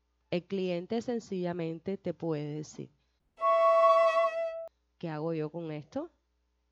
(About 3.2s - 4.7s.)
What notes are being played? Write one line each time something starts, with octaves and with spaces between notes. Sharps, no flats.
E5 C#6